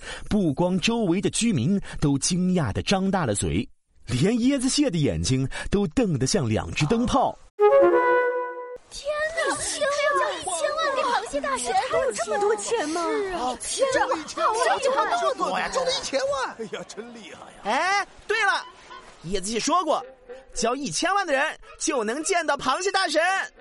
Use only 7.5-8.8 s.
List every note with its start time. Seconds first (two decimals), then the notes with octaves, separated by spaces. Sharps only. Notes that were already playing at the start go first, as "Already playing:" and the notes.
7.59 G#4
7.70 C#5
7.81 F4
7.91 B4